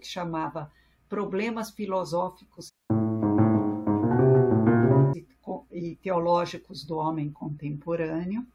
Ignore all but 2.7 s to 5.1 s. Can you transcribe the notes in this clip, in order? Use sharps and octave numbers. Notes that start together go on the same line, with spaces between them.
A2
G#2
A2
G#2
G#2
A#2
B2
C3
B2
A2
A#2
C3
C#3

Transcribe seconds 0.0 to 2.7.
que chamava problemas filosóficos